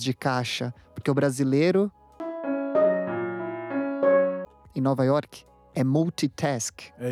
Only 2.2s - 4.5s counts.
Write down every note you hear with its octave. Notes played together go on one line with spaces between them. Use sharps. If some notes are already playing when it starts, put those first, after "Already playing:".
Already playing: E4
C#4
F#3 D#5
A#2
E4
C#4
F#3 C#5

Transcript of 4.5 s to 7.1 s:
em Nova York é multitask, É